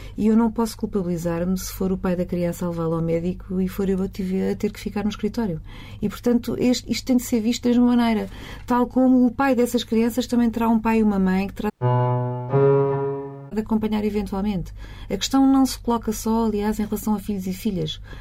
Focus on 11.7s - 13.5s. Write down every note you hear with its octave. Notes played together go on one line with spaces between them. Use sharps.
B2
C#3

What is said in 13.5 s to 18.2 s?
de acompanhar eventualmente. A questão não se coloca só, aliás, em relação a filhos e filhas.